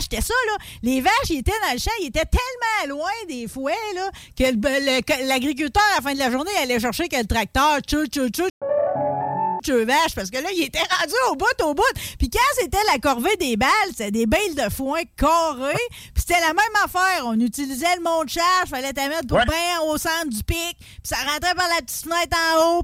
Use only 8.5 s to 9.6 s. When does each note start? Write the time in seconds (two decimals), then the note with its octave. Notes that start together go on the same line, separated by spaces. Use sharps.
8.62 C#5
8.69 D5
8.78 E5
8.86 F#5
8.95 C#3 G#5
9.21 A5
9.33 F#3